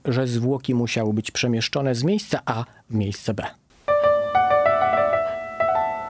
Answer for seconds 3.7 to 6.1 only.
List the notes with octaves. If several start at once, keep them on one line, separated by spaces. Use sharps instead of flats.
D5
D5
F#5
D5
E5
F#5
E5
D5
E5
E5
F#5
A5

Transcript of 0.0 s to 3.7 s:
że zwłoki musiały być przemieszczone z miejsca A w miejsce B.